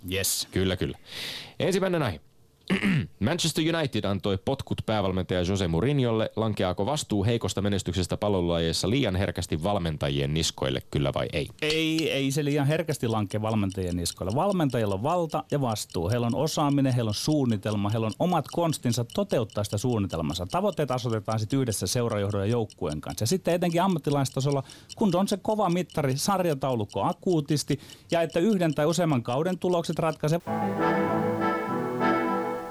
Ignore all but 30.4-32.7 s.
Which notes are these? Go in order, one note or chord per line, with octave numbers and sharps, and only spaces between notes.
A2 E3
G3
E3 G3 B3 E4 A4
G2
A2 E3
G3 B3 E4 A4
B2 E3
G3 B3 E4 A4
E3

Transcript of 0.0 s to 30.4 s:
Yes. Kyllä, kyllä. Ensimmäinen aihe. Manchester United antoi potkut päävalmentaja Jose Mourinholle. Lankeaako vastuu heikosta menestyksestä palvelulajeissa liian herkästi valmentajien niskoille, kyllä vai ei? Ei, ei se liian herkästi lankea valmentajien niskoilla. Valmentajilla on valta ja vastuu. Heillä on osaaminen, heillä on suunnitelma, heillä on omat konstinsa toteuttaa sitä suunnitelmansa. Tavoitteet asetetaan sitten yhdessä seurajohdon ja joukkueen kanssa. Ja sitten etenkin ammattilaistasolla, kun on se kova mittari, sarjataulukko akuutisti ja että yhden tai useamman kauden tulokset ratkaisee,